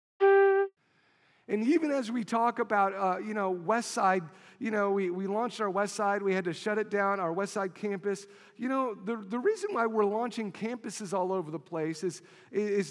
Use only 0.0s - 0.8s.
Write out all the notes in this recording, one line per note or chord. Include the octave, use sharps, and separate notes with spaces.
G4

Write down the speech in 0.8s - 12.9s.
And even as we talk about, uh, you know, West Side, you know, we, we launched our West Side, we had to shut it down, our West Side campus. You know, the, the reason why we're launching campuses all over the place is, is